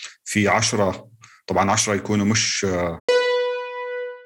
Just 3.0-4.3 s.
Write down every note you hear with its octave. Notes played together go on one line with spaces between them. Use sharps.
B4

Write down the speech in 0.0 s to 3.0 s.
في عشرة طبعا عشرة يكونوا مش